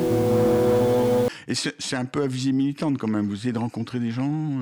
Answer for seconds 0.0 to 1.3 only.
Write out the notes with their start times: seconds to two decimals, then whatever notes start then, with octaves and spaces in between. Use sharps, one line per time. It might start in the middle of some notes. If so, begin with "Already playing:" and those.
Already playing: B2 E3
0.10 A2
0.45 A2
0.81 A3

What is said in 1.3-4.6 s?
Et c'est un peu à visée militante quand même, vous essayez de rencontrer des gens